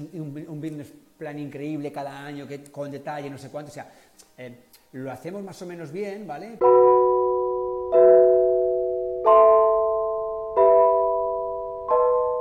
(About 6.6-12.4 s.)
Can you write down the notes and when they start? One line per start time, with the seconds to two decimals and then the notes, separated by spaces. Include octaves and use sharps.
6.61 F#4 B4 F#5 B5
7.92 F#4 B4 E5
9.25 A4 E5 A5 C6
10.56 G4 B4 E5 B5
11.88 B4 D#5 A5 C6